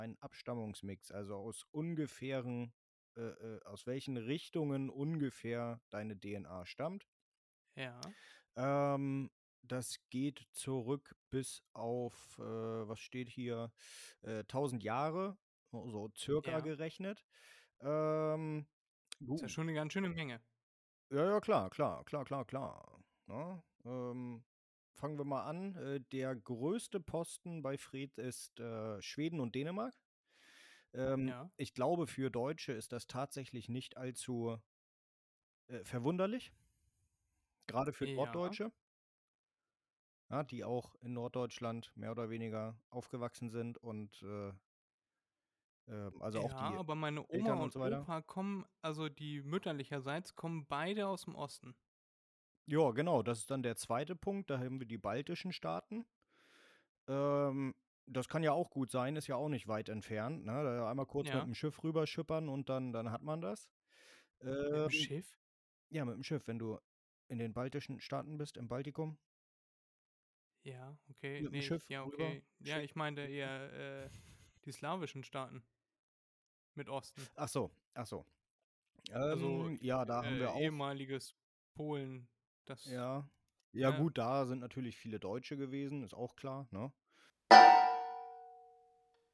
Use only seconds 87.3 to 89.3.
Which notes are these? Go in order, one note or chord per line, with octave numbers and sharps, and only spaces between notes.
A#4 F#5 G5 A5 B5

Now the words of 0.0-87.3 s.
einen Abstammungsmix, also aus ungefähren, äh, äh, aus welchen Richtungen ungefähr deine DNA stammt. ja. Ähm, das geht zurück bis auf, äh, was steht hier, äh, 1000 Jahre, so circa Ja. gerechnet. Ähm, Ist ja gut. schon eine ganz schöne Menge. Ja, ja, klar, klar, klar, klar, klar. Ja, ähm, fangen wir mal an. Äh, der größte Posten bei Fred ist äh, Schweden und Dänemark. Ähm, Ja. ich glaube, für Deutsche ist das tatsächlich nicht allzu äh, verwunderlich. Gerade für Ja. Norddeutsche. Ja, die auch in Norddeutschland mehr oder weniger aufgewachsen sind und äh, ähm, also auch ja, die aber meine Oma Eltern und und so weiter. Opa kommen, also die mütterlicherseits, kommen beide aus dem Osten. Ja, genau, das ist dann der zweite Punkt. Da haben wir die baltischen Staaten. Ähm, das kann ja auch gut sein, ist ja auch nicht weit entfernt. Ne? Da einmal kurz mit Ja. dem Schiff rüberschippern und dann, dann hat man das. Mit dem Ähm, Schiff? ja, mit dem Schiff, wenn du in den baltischen Staaten bist, im Baltikum. Ja, okay. Mit dem Nee, Schiff ja, rüber, okay. Ja, schick. ich meinte eher äh, die slawischen Staaten mit Osten. Ach so, ach so. Also Ähm, ja, da haben äh, wir auch. ehemaliges Polen. Das, Ja. Ja, Ja. gut, da sind natürlich viele Deutsche gewesen, ist auch klar, ne?